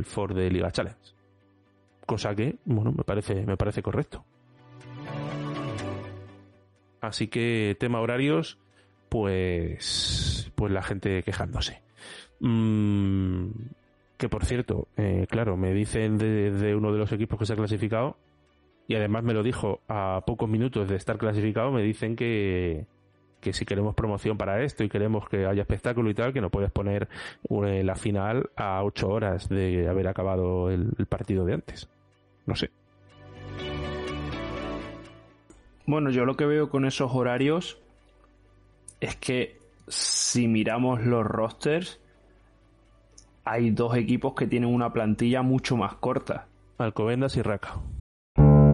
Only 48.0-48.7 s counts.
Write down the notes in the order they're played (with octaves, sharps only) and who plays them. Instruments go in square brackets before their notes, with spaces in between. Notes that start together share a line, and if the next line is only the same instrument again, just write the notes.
[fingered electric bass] D2 D3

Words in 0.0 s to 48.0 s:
Four de Liga Challenge. Cosa que, bueno, me parece, me parece correcto. Así que, tema horarios, pues, pues la gente quejándose. Mm, que por cierto, eh, claro, me dicen de, uno de los equipos que se ha clasificado, y además me lo dijo a pocos minutos de estar clasificado, me dicen que, que si queremos promoción para esto y queremos que haya espectáculo y tal, que no puedes poner eh, la final a ocho horas de haber acabado el partido de antes. No sé. Bueno, yo lo que veo con esos horarios es que si miramos los rosters, hay dos equipos que tienen una plantilla mucho más corta. Alcobendas y Raka.